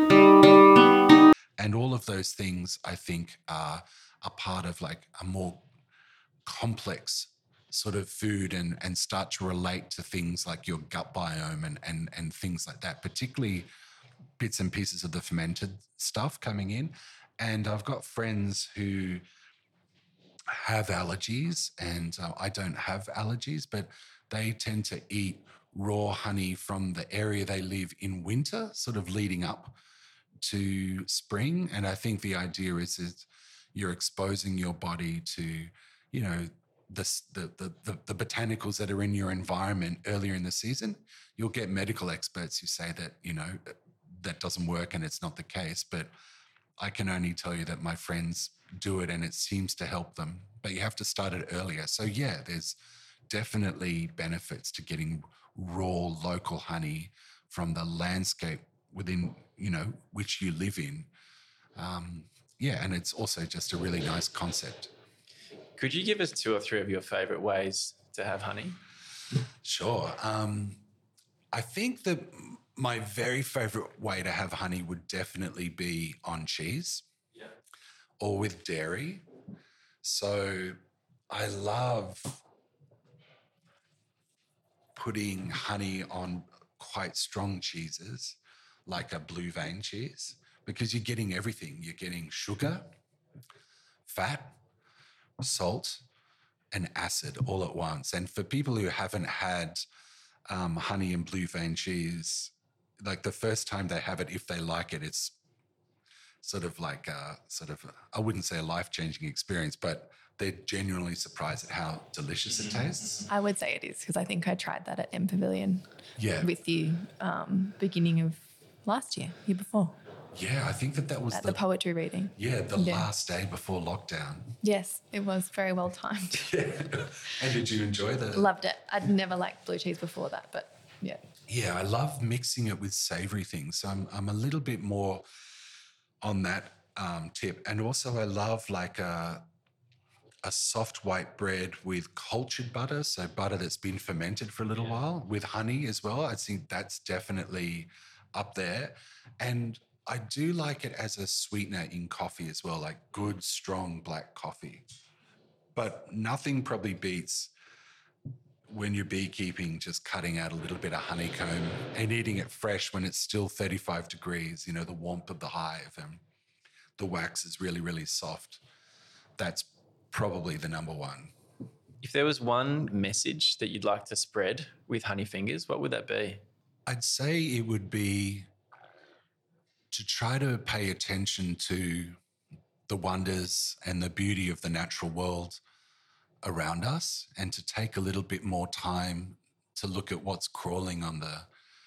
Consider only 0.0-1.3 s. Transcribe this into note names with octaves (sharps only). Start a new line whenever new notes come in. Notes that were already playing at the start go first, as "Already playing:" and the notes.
Already playing: D#4
G3
G3
B3
D#4